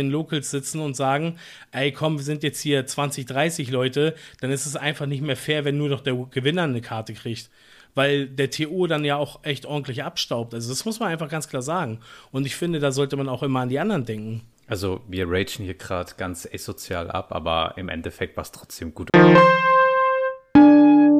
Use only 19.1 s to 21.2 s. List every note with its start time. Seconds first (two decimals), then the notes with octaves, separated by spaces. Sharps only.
19.14 D#3 F3
19.35 C5 C6
20.55 D4 G#5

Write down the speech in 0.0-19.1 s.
in Locals sitzen und sagen, ey komm, wir sind jetzt hier 20, 30 Leute, dann ist es einfach nicht mehr fair, wenn nur noch der Gewinner eine Karte kriegt weil der TO dann ja auch echt ordentlich abstaubt. Also das muss man einfach ganz klar sagen. Und ich finde, da sollte man auch immer an die anderen denken. Also wir ragen hier gerade ganz asozial ab, aber im Endeffekt war es trotzdem gut